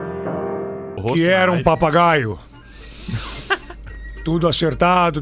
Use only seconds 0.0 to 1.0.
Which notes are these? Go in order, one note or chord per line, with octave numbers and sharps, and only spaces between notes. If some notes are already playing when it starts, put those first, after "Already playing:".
Already playing: F2 C3 D#3 G3
F2 C3 D#3 G3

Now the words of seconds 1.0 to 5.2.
rosto. que na era um papagaio. Tudo acertado,